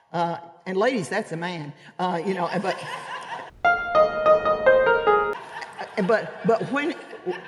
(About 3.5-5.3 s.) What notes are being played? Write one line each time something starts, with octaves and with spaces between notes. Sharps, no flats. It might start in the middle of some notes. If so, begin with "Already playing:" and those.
F5
D#5
D#5
D#5
C5
A#4
G#4